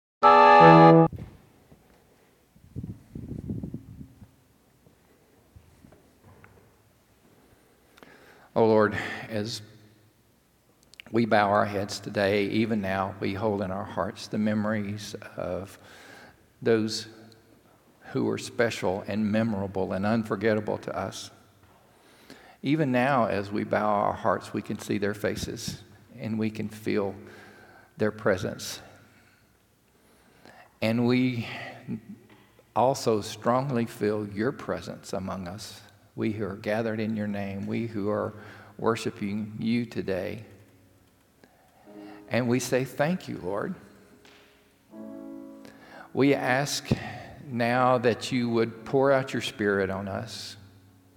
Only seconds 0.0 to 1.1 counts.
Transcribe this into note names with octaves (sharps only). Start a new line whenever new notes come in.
B3 G#4 D5 G#5 A5 E6
E3 B4 E6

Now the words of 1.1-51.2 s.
Oh Lord, as we bow our heads today, even now, we hold in our hearts the memories of those who are special and memorable and unforgettable to us. Even now, as we bow our hearts, we can see their faces and we can feel their presence. And we also strongly feel your presence among us. We who are gathered in your name, we who are worshiping you today. And we say, Thank you, Lord. We ask now that you would pour out your Spirit on us.